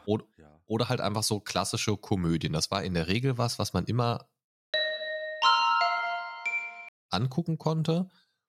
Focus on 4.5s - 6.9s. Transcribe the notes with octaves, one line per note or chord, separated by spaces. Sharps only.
D#5
A#5 C6 E6 F6
F5
D7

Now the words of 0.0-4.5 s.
Oder, ja. Oder halt einfach so klassische Komödien. Das war in der Regel was, was man immer